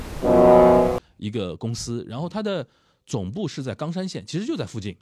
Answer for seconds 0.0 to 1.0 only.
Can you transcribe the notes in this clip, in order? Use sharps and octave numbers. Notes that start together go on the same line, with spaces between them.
F#2 B2 F3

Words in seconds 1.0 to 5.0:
一个公司，然后它的总部是在冈山县，其实就在附近。